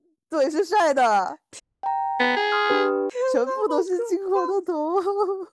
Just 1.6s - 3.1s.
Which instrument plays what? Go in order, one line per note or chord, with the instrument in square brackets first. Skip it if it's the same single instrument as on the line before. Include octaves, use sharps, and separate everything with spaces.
[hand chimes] G5 A#5
[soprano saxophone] B3
G#4
[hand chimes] C6 D#6 F6
D4 G4 B4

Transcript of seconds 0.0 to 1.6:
对，是晒的，